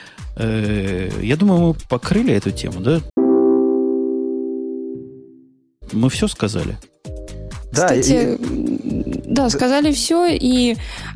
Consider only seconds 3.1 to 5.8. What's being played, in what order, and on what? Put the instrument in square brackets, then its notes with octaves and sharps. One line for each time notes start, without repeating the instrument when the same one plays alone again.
[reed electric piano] C4 E4 G4